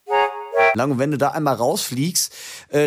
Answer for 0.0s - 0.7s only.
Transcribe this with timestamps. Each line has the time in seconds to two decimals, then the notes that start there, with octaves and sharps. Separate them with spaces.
0.08 G#4 C#5 F#5 A#5
0.51 A#4 C#5 E5 G5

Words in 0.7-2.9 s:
lang und wenn du da einmal rausfliegst, äh,